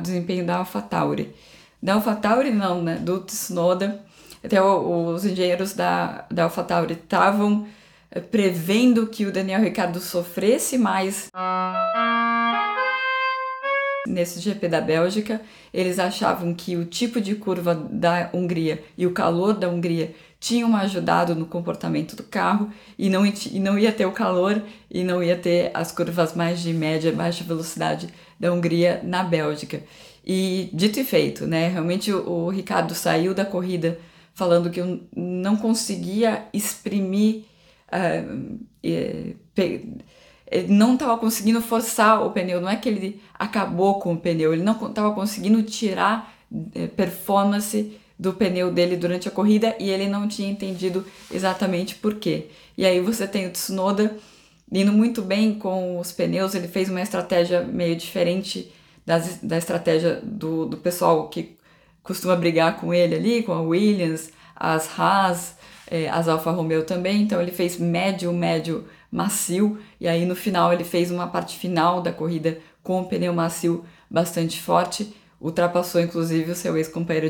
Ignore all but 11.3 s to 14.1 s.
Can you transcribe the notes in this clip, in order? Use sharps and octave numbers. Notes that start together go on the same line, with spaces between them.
F#3
E5
A#3
G#4
C5
C#5